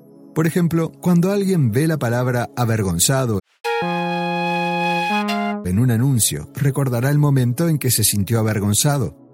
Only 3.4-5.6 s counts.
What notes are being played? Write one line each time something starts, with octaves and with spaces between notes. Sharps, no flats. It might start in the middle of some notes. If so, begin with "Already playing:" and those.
A#4 G#5
F3
G#3
F5